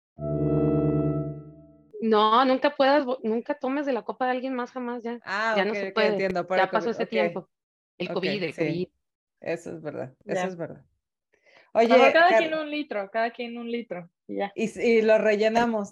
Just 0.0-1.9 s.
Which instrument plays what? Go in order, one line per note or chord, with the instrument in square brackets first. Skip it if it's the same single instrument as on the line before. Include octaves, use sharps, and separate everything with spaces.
[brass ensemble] D2 D#3 E5